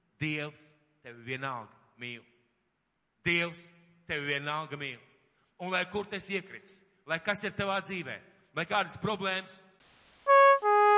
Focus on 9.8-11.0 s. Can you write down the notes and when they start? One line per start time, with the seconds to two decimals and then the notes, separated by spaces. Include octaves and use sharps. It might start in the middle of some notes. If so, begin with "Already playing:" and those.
10.29 C#5
10.65 G#4